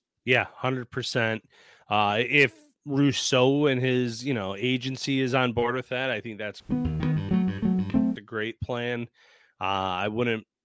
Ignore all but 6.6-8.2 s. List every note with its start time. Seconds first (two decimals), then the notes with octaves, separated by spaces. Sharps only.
6.69 D#3 F#3 B3
6.84 D#2
7.00 D#3 F#3 B3
7.16 G2
7.31 F#3 A3
7.47 G2
7.62 F#3 A3
7.78 G2
7.94 F#3 A3 C4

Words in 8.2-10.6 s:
a great plan. Uh, I wouldn't